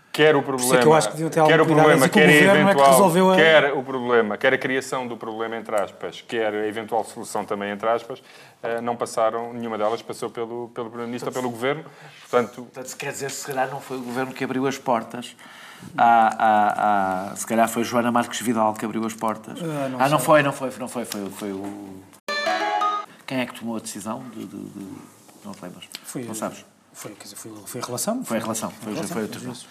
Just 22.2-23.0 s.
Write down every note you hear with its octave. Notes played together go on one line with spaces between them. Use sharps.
D5
E4 F#4 E5
G#4
D#6